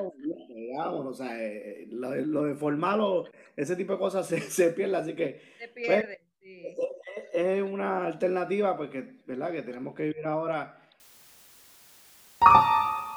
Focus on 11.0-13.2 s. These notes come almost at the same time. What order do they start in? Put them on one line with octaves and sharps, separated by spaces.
A#5 D#6 D6 A5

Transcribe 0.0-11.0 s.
digamos, o sea, eh, lo, de- lo de formal o ese tipo de cosas se, se pierde, así que Se pierde. sí. es una alternativa porque, ¿verdad? Que tenemos que vivir ahora